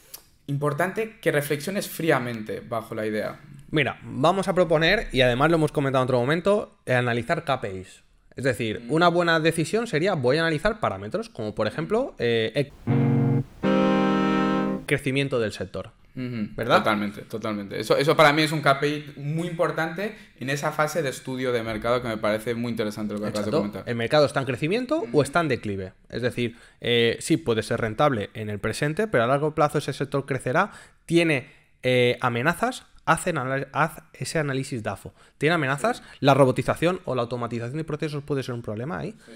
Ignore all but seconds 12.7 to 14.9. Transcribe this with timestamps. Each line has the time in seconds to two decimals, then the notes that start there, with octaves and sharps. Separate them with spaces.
12.87 A#2 C#3 A#3
13.64 D#3 G3 C4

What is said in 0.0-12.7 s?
importante que reflexiones fríamente bajo la idea. Mira, vamos a proponer, y además lo hemos comentado en otro momento, analizar KPIs. Es decir, una buena decisión sería voy a analizar parámetros, como por ejemplo eh, el